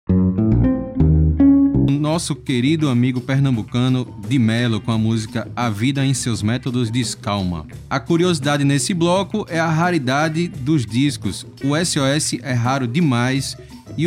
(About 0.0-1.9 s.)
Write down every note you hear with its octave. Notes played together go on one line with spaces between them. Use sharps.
F#2
A2
A#1
C4
D#2
C#4
C2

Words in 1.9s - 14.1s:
nosso querido amigo pernambucano Di Mello com a música A Vida em Seus Métodos de Escalma. A curiosidade nesse bloco é a raridade dos discos. O SOS é raro demais e